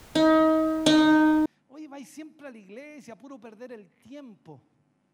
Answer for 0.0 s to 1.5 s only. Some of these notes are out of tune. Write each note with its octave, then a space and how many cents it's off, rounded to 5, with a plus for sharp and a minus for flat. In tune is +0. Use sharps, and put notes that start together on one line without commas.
D#4 +30
D#4 -10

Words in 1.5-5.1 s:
Oye, vais siempre a la iglesia, puro perder el tiempo.